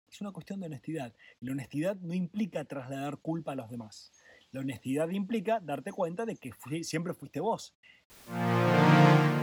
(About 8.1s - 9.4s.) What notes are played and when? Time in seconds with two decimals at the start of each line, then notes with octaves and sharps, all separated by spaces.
8.26 A#2 F3
8.59 D3 D#3 F3 A#3